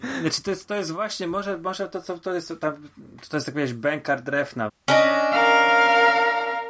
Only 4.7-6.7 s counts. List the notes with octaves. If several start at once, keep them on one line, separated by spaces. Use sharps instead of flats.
C#4 D4 D#5
A#4 F5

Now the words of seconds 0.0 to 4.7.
znaczy to jest, to jest właśnie, może, może to, co to jest, tam, to jest powiedzieć, Benkar Drefna.